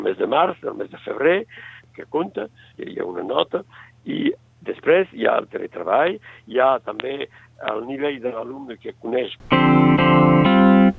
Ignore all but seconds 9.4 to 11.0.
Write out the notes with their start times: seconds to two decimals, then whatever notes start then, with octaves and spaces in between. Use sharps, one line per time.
9.52 D3 F3 C4 G4 C5
9.98 D3 F3 C4 G4 C5
10.45 G3 C4 F4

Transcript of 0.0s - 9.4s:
mes de març, del mes de febrer, que compta, hi ha una nota, i després hi ha el teletreball, hi ha també el nivell de l'alumne que coneix